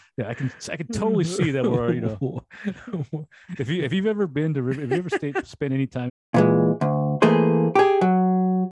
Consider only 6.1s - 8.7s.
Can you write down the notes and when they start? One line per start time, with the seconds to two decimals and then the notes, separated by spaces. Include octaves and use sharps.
6.34 A#2 E3 G#3
6.81 D2
7.22 E3 A3 A#3 G#4 C5
7.75 G4 G#4
8.01 F#3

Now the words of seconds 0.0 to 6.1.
Yeah, I can I can totally see that. Where you know, if you if you've ever been to River, if you ever stayed spent any time